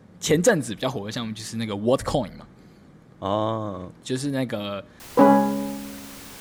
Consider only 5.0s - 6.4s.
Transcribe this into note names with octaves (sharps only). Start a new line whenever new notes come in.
G#3 C#4 B4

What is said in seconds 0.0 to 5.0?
前阵子比较火的项目，就是那个 WorldCoin 嘛。哦，就是那个